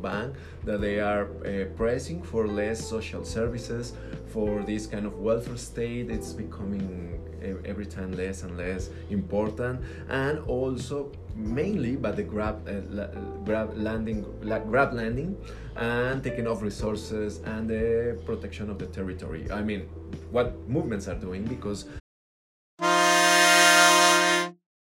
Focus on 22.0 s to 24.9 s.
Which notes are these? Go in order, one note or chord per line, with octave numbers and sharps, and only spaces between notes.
F3 D#4 F4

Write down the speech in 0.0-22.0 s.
Bank, that they are uh, pressing for less social services, for this kind of welfare state. It's becoming every time less and less important, and also mainly by the grab, uh, grab landing, grab landing, and taking off resources and the protection of the territory. I mean, what movements are doing because